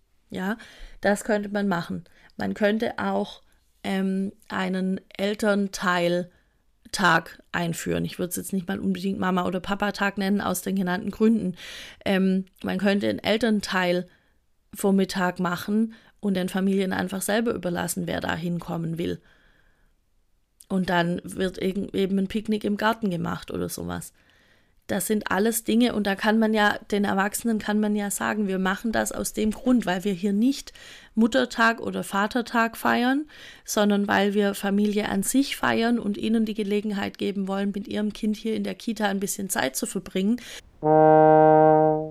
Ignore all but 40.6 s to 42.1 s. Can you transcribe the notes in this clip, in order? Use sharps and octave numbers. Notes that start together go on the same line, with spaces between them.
D#3